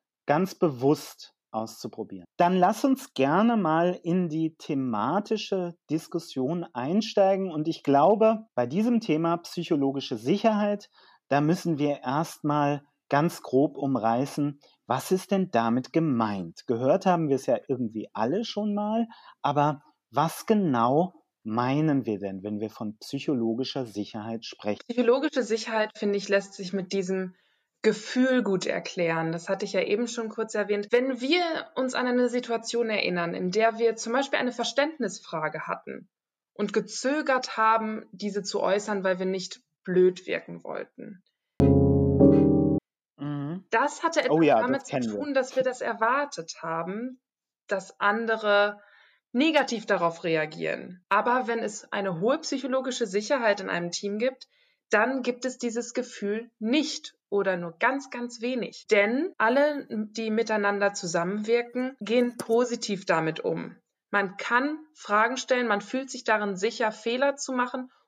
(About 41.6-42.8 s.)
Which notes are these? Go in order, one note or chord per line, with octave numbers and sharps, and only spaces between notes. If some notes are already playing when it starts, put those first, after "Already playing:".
Already playing: F2 C#3 G#3 C4
D#3 G3 C#4 G#4 C#5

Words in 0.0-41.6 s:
ganz bewusst auszuprobieren. Dann lass uns gerne mal in die thematische Diskussion einsteigen. Und ich glaube, bei diesem Thema psychologische Sicherheit, da müssen wir erstmal ganz grob umreißen, was ist denn damit gemeint? Gehört haben wir es ja irgendwie alle schon mal, aber was genau meinen wir denn, wenn wir von psychologischer Sicherheit sprechen? Psychologische Sicherheit, finde ich, lässt sich mit diesem Gefühl gut erklären. Das hatte ich ja eben schon kurz erwähnt. Wenn wir uns an eine Situation erinnern, in der wir zum Beispiel eine Verständnisfrage hatten und gezögert haben, diese zu äußern, weil wir nicht blöd wirken wollten.